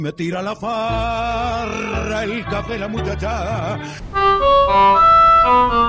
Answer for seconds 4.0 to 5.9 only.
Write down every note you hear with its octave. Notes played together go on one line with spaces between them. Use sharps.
G4
C#5
G3
E5
B3
A#3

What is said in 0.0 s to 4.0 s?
me tira la farra, el café, la muchachada,